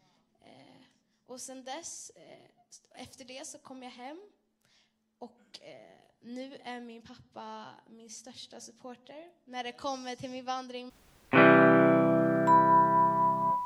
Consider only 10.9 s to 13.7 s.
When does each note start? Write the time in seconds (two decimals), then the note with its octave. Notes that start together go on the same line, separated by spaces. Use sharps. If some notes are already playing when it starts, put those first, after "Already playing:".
11.33 C3 E3 G3
12.47 B5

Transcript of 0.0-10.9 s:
Eh, och sen dess, eh, efter det så kom jag hem och eh, nu är min pappa min största supporter när det kommer till min vandring